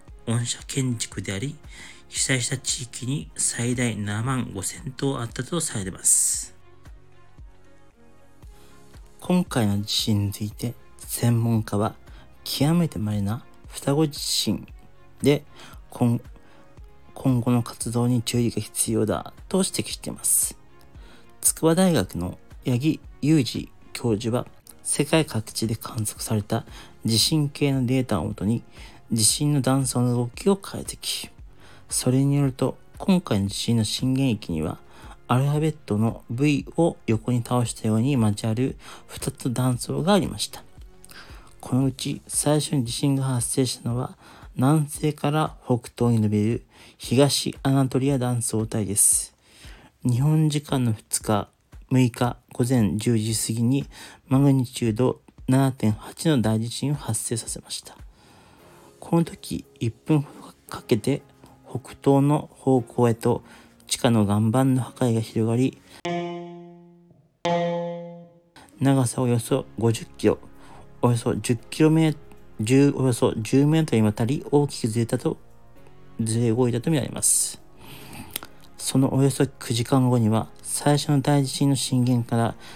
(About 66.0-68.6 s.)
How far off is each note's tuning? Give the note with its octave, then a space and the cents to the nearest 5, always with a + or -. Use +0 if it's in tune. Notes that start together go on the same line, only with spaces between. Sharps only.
F3 -20
F3 -35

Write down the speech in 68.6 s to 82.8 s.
長さおよそ50キロ、およそ10キロメート ル、およそ10メートルにわたり大きくずれたと ずれ動いたとみられます。そのおよそ9時間後には、最初の大地震の震源から